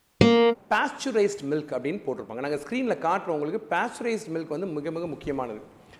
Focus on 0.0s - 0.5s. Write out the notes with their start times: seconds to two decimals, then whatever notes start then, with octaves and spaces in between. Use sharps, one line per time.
0.21 A#3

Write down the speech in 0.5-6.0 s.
பேஸ்சுரைஸ்ட் மில்க் அப்படின்னு போட்டிருப்பாங்க. நாங்கள் ஸ்க்ரீனில் காட்டுறவங்களுக்கு பேஸ்சுரைஸ்ட் மில்க் வந்து மிக மிக முக்கியமானது.